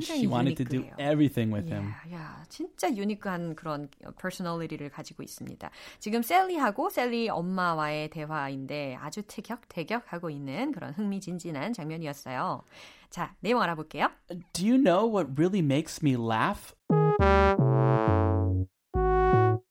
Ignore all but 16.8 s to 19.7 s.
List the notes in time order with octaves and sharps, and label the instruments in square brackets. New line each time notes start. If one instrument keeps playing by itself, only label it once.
[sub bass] D#3 [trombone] G#4
[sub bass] D2 [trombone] G3
[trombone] A2 [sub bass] C3
[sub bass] F#2
[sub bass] G#1 [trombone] F#4
[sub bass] A2